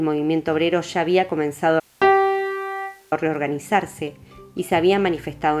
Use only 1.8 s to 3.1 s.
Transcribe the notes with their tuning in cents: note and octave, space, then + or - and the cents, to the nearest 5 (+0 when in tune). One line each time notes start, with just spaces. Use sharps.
G4 -15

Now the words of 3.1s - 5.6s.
a reorganizarse y se había manifestado